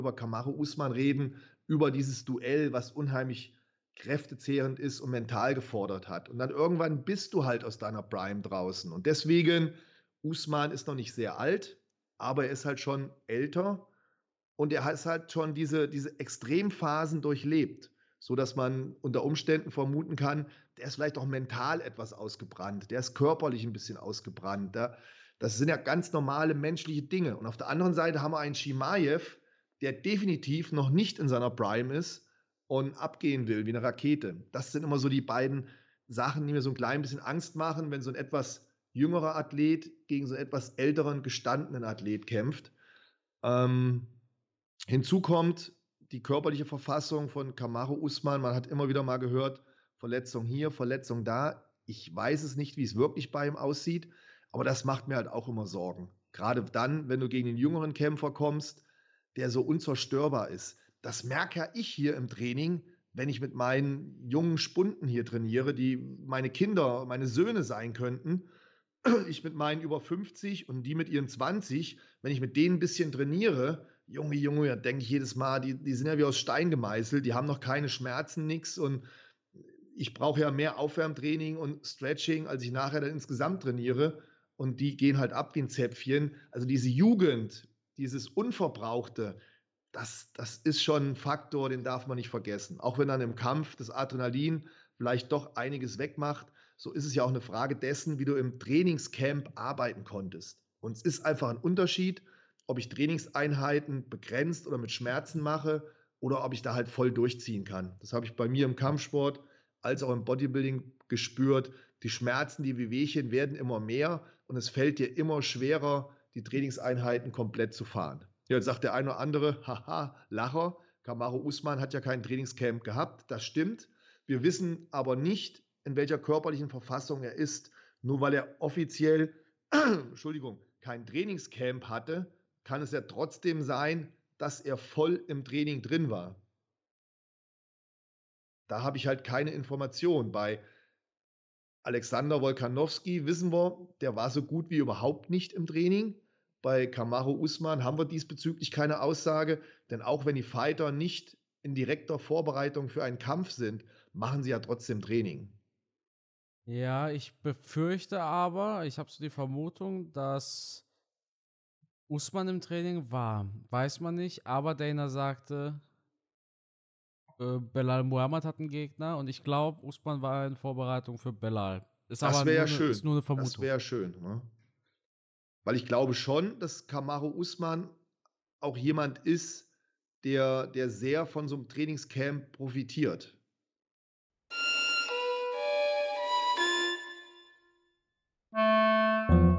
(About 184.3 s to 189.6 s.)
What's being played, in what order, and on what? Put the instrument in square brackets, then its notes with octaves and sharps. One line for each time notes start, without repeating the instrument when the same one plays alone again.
[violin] F6 E7
B4
D5 G#5
B5
F4 A6
[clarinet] A3
[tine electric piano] E2 F3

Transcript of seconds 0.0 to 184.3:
über Kamaru Usman reden, über dieses Duell, was unheimlich kräftezehrend ist und mental gefordert hat. Und dann irgendwann bist du halt aus deiner Prime draußen. Und deswegen, Usman ist noch nicht sehr alt, aber er ist halt schon älter und er hat halt schon diese, diese Extremphasen durchlebt, sodass man unter Umständen vermuten kann, der ist vielleicht auch mental etwas ausgebrannt, der ist körperlich ein bisschen ausgebrannt. Das sind ja ganz normale menschliche Dinge. Und auf der anderen Seite haben wir einen Shimaev, der definitiv noch nicht in seiner Prime ist und abgehen will, wie eine Rakete. Das sind immer so die beiden Sachen, die mir so ein klein bisschen Angst machen, wenn so ein etwas jüngerer Athlet gegen so einen etwas älteren, gestandenen Athlet kämpft. Ähm, hinzu kommt die körperliche Verfassung von Kamaru Usman. Man hat immer wieder mal gehört, Verletzung hier, Verletzung da. Ich weiß es nicht, wie es wirklich bei ihm aussieht, aber das macht mir halt auch immer Sorgen. Gerade dann, wenn du gegen einen jüngeren Kämpfer kommst, der so unzerstörbar ist. Das merke ja ich hier im Training, wenn ich mit meinen jungen Spunden hier trainiere, die meine Kinder, meine Söhne sein könnten. Ich mit meinen über 50 und die mit ihren 20, wenn ich mit denen ein bisschen trainiere, Junge, Junge, denke ich jedes Mal, die, die sind ja wie aus Stein gemeißelt, die haben noch keine Schmerzen, nichts und ich brauche ja mehr Aufwärmtraining und Stretching, als ich nachher dann insgesamt trainiere und die gehen halt ab wie ein Zäpfchen. Also diese Jugend, dieses Unverbrauchte, das, das ist schon ein Faktor, den darf man nicht vergessen. Auch wenn dann im Kampf das Adrenalin vielleicht doch einiges wegmacht, so ist es ja auch eine Frage dessen, wie du im Trainingscamp arbeiten konntest. Und es ist einfach ein Unterschied, ob ich Trainingseinheiten begrenzt oder mit Schmerzen mache oder ob ich da halt voll durchziehen kann. Das habe ich bei mir im Kampfsport als auch im Bodybuilding gespürt. Die Schmerzen, die Wehwehchen werden immer mehr und es fällt dir immer schwerer, die Trainingseinheiten komplett zu fahren. Jetzt sagt der eine oder andere, haha, Lacher, Kamaru Usman hat ja kein Trainingscamp gehabt. Das stimmt. Wir wissen aber nicht, in welcher körperlichen Verfassung er ist. Nur weil er offiziell, Entschuldigung, kein Trainingscamp hatte, kann es ja trotzdem sein, dass er voll im Training drin war. Da habe ich halt keine Information. Bei Alexander Wolkanowski wissen wir, der war so gut wie überhaupt nicht im Training. Bei Kamaru Usman haben wir diesbezüglich keine Aussage, denn auch wenn die Fighter nicht in direkter Vorbereitung für einen Kampf sind, machen sie ja trotzdem Training. Ja, ich befürchte aber, ich habe so die Vermutung, dass Usman im Training war. Weiß man nicht, aber Dana sagte, äh, Belal Muhammad hat einen Gegner und ich glaube, Usman war in Vorbereitung für Belal. Ist das wäre ja schön. Ist nur eine Vermutung. Das wäre schön. Ne? Weil ich glaube schon, dass Kamaru Usman auch jemand ist, der, der sehr von so einem Trainingscamp profitiert.